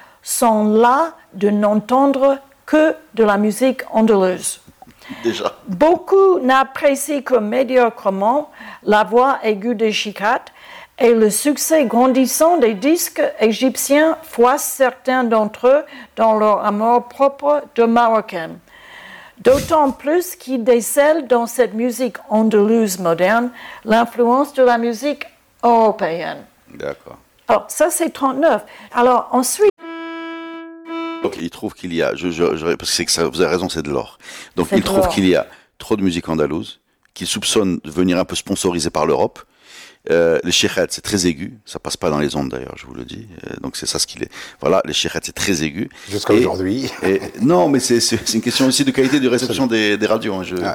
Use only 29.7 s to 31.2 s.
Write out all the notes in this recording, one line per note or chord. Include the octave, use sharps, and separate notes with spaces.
E4
E4